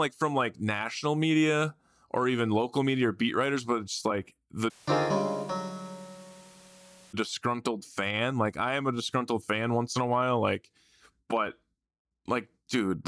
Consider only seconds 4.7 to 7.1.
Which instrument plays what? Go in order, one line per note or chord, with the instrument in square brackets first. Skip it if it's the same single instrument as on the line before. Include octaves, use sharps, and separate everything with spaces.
[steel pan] D3 F4 G#4 [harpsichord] D#3 C4 D4
[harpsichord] C#3 G#3 [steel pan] G3
[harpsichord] F#3